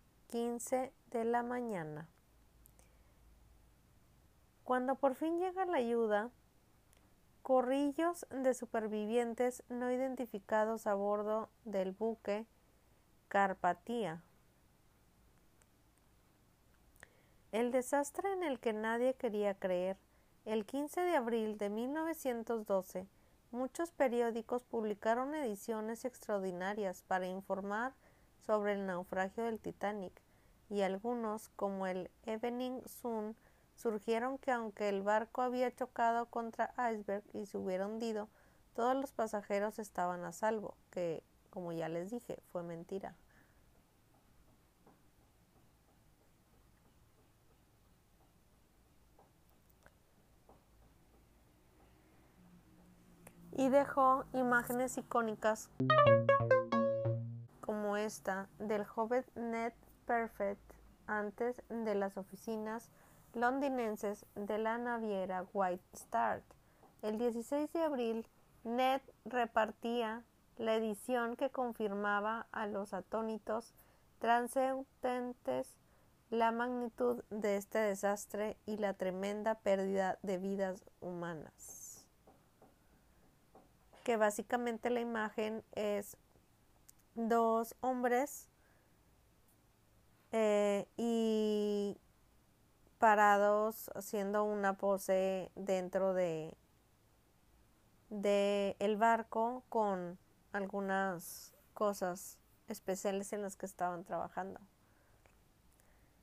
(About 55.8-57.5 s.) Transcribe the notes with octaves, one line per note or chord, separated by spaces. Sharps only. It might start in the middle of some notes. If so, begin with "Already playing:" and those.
Already playing: C3
D#5
D5
A#2 C#5
C#5
A#2
C5
A#2 C#5
A#2